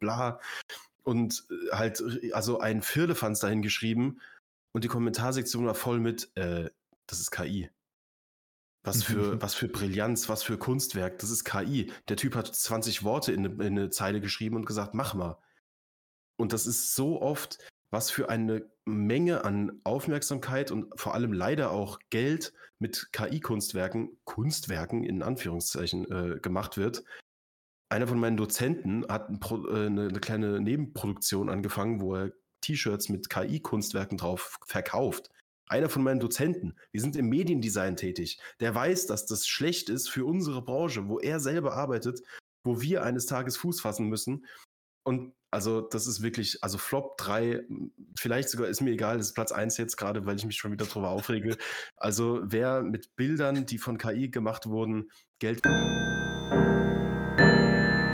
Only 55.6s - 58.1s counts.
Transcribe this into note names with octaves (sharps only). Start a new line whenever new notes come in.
C#2 C3 E3 G3 A#3 G6
C#2 C3 E3 G3 A#3
C#2 C3 E3 G3 A#3 A6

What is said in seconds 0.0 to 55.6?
bla. Und äh, halt, äh, also ein Firlefanz dahin geschrieben und die Kommentarsektion war voll mit, äh, das ist KI. Was für, was für Brillanz, was für Kunstwerk, das ist KI. Der Typ hat 20 Worte in eine, in eine Zeile geschrieben und gesagt, mach mal. Und das ist so oft, was für eine Menge an Aufmerksamkeit und vor allem leider auch Geld mit KI-Kunstwerken, Kunstwerken in Anführungszeichen, äh, gemacht wird. Einer von meinen Dozenten hat ein Pro, äh, eine, eine kleine Nebenproduktion angefangen, wo er T-Shirts mit KI-Kunstwerken drauf verkauft. Einer von meinen Dozenten, wir sind im Mediendesign tätig, der weiß, dass das schlecht ist für unsere Branche, wo er selber arbeitet, wo wir eines Tages Fuß fassen müssen. Und also, das ist wirklich, also Flop 3, vielleicht sogar ist mir egal, das ist Platz 1 jetzt gerade, weil ich mich schon wieder drüber aufrege. Also, wer mit Bildern, die von KI gemacht wurden, Geld